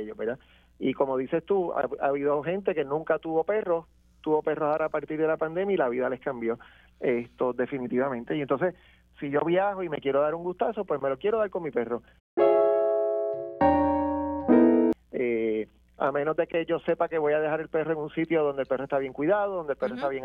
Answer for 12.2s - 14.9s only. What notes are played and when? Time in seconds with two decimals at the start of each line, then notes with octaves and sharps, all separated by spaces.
12.37 F4 G#4 C#5 E5
13.61 E2 D4 C#5 G5 A#5
14.48 B3 D#4 E4 A4 A#4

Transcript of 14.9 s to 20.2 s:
Eh, a menos de que yo sepa que voy a dejar el perro en un sitio donde el perro está bien cuidado, donde el perro está bien